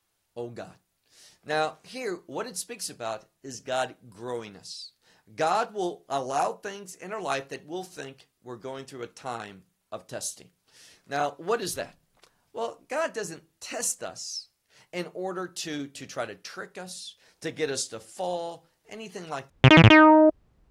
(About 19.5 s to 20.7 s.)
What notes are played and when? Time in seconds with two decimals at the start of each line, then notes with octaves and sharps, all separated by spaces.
19.64 C3
19.71 D#4
19.77 E3
19.84 A2
19.90 D#4